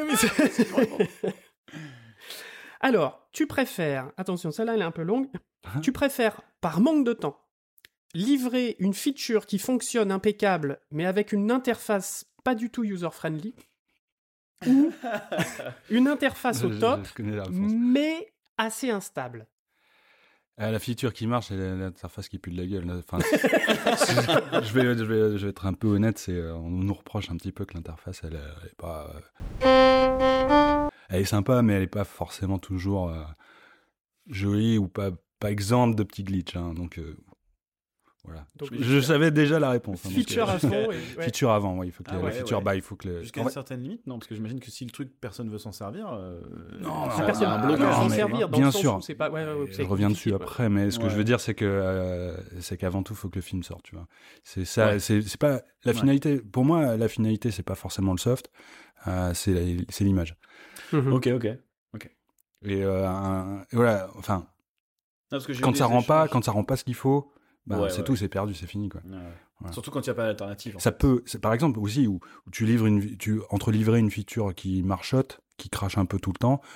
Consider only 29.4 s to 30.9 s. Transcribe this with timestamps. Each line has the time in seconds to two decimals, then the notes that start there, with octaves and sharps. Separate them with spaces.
29.62 C4
30.20 C4
30.49 D4